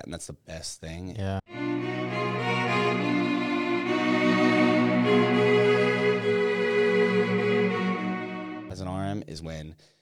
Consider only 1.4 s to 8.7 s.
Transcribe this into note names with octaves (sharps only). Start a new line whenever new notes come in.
B2 F#3 D4 F4
D#4 F#4
F4 G#4
F#4 A#4
F4 G#4
D4 F4
B2 F#3 D#4 F#4
F4 G#4
G#4 B4
A#2 F#3 G#4 B4
G#4 B4
F#4 A#4
D#4 F#4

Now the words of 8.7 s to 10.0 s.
as an RM is when